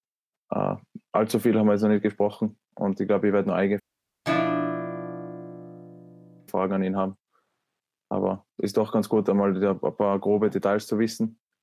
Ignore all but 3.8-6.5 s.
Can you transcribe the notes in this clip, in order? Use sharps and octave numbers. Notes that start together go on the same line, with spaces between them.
B2 F3 D4 E4